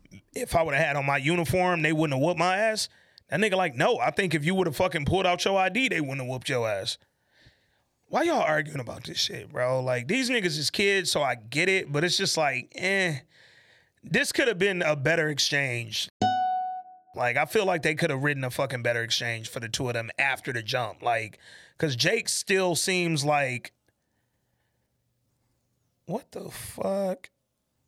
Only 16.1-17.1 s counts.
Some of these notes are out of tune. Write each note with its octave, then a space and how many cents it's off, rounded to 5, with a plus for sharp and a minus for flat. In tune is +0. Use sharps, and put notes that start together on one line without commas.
F#5 +5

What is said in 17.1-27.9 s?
Like I feel like they could have written a fucking better exchange for the two of them after the jump. Like, cause Jake still seems like what the fuck?